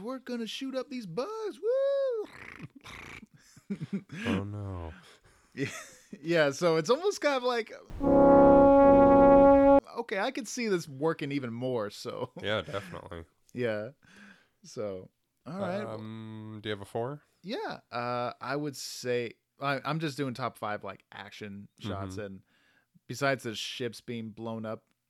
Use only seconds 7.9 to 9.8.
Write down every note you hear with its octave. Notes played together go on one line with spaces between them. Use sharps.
G#2 F3 B3 C#4
A#2 F#3 B3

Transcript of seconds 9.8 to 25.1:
okay, I could see this working even more. So, Yeah, definitely. yeah. So, all right. Um, do you have a four? Yeah, uh, I would say I, I'm just doing top five like action shots, and besides the ships being blown up,